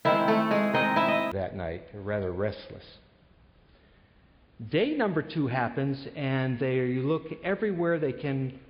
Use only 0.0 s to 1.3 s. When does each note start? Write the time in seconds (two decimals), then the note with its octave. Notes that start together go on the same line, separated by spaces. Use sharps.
0.05 D#3 G#3 C4 E4 E5
0.28 A3 A4
0.51 G#3 G#4
0.73 D#3 G#3 C4 D#4 D#5
0.96 E4 E5
1.08 D#5